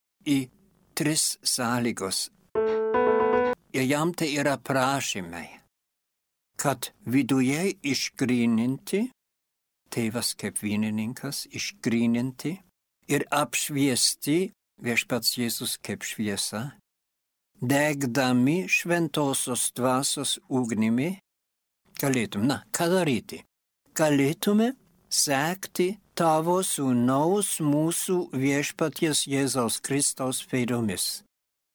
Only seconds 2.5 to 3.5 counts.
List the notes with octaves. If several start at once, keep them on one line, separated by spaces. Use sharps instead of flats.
A3
B3
A3
B3
B3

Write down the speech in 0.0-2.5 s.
į tris sąlygos